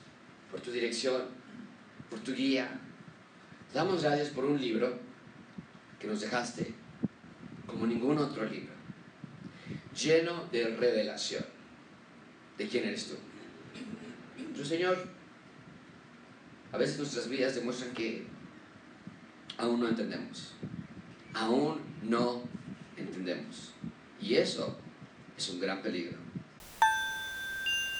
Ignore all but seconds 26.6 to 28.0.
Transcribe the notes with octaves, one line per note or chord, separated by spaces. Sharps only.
A5 G6
F7